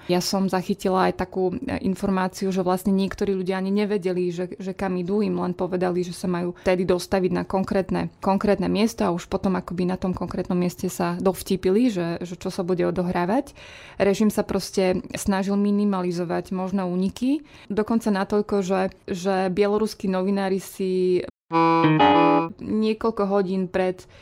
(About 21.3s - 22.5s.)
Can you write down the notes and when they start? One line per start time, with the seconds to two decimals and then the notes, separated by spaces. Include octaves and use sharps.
21.53 E3
21.84 D#3
22.00 F#2 D4 G#4
22.14 E3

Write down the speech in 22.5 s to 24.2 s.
niekoľko hodín pred